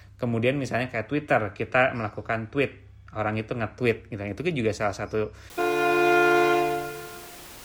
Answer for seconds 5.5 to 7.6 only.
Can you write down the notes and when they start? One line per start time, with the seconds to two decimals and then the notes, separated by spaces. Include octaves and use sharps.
5.57 D3 F4